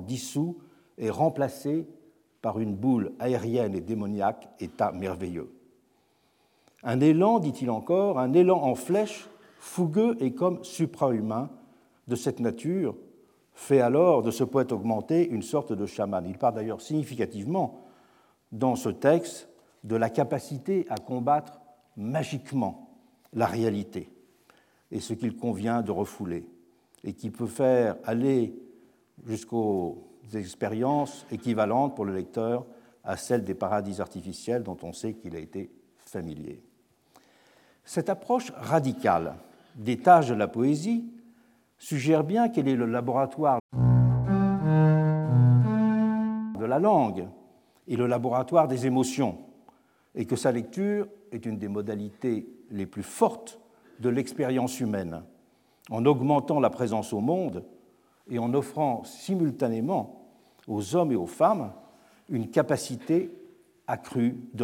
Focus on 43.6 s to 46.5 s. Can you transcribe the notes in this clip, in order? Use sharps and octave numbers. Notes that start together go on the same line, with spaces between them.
B1
G3
D#3
B2
A3